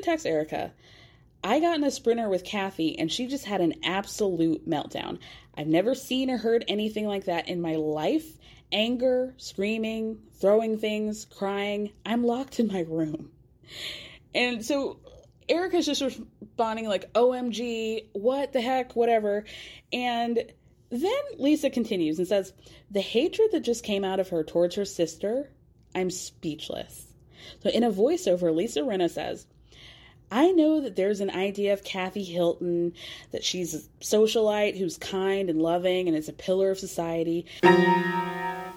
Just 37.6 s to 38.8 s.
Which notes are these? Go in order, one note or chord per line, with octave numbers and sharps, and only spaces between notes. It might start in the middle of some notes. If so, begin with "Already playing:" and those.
F3 F#3 A#5 A#6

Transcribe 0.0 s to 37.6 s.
texts Erica, I got in a sprinter with Kathy and she just had an absolute meltdown. I've never seen or heard anything like that in my life. Anger, screaming, throwing things, crying. I'm locked in my room. And so Erica's just responding like, OMG, what the heck, whatever. And then Lisa continues and says, The hatred that just came out of her towards her sister, I'm speechless. So in a voiceover, Lisa Rinna says, I know that there's an idea of Kathy Hilton, that she's a socialite who's kind and loving and is a pillar of society,